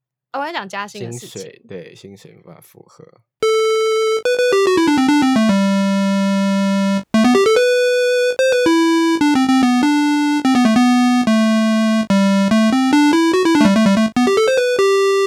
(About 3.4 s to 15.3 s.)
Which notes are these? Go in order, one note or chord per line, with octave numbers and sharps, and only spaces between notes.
A4
B4
B4
G4
F#4
E4
D4
C4
D4
C4
A3
G3
A3
B3
G4
A4
B4
C5
B4
E4
D4
C4
C4
B3
D4
C4
B3
A3
B3
A3
G3
A3
C4
D4
E4
F#4
E4
D4
A3
G3
A3
G3
A3
B3
G4
A4
C5
B4
G4